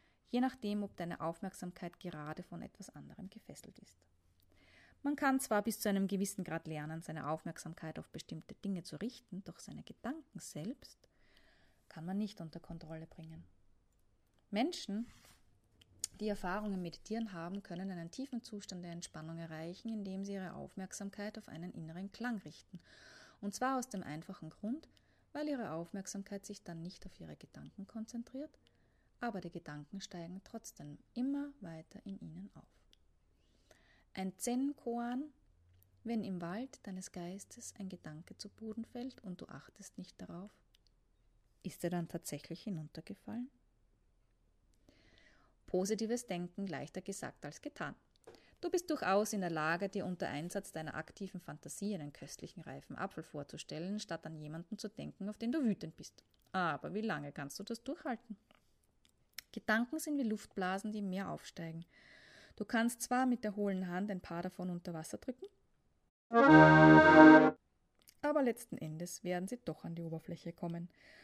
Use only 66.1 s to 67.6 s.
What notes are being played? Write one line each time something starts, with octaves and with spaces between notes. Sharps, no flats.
A#3
C#4
D#2 D#3 D#4
F2 D#3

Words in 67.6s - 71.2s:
aber letzten Endes werden sie doch an die Oberfläche kommen.